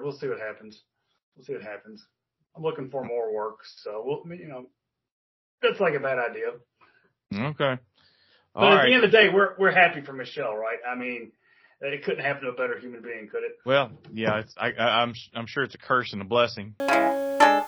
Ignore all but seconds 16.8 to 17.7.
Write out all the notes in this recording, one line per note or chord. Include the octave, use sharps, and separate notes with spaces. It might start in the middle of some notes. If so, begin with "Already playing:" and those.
Already playing: C#4
C#3 E3 G#3
G#3 D4 A4